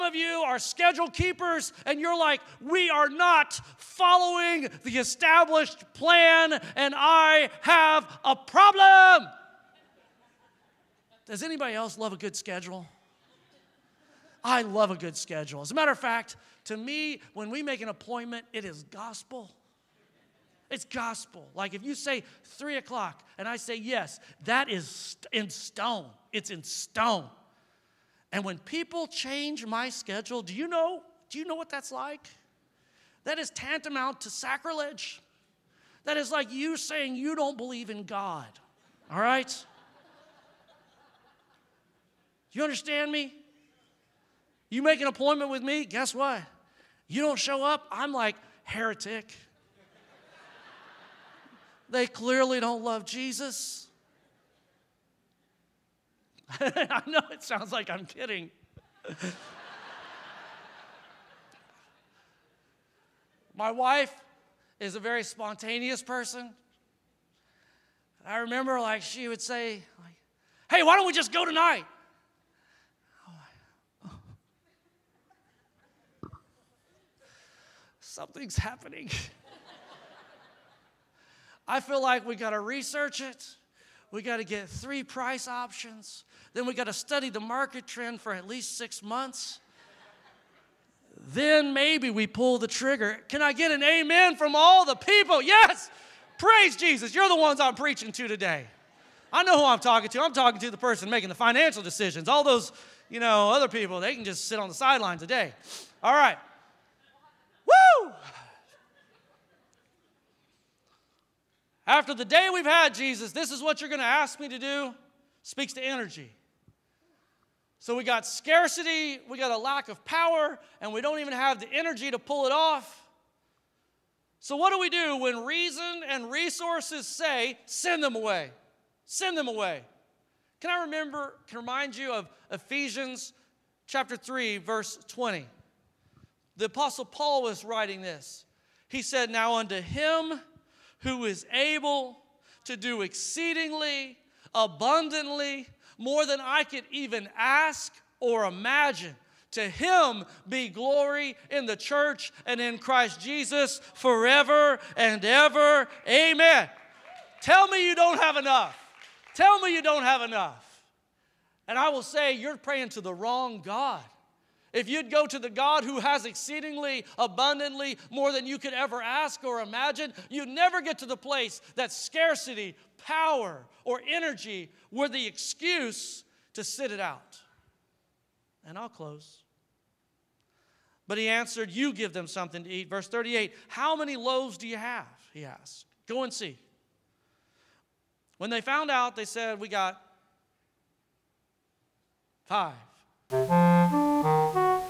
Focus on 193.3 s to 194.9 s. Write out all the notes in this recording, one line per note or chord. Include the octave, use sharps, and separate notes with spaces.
C3
F3
D4
D#3
F#4